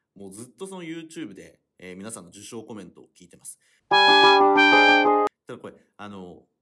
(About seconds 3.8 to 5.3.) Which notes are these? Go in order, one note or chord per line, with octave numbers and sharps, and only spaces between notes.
G3 G#5
D4 G4
G3
D4 G4
D4 G5
G#4 C5 D#5
D4
G#4 C5 D#5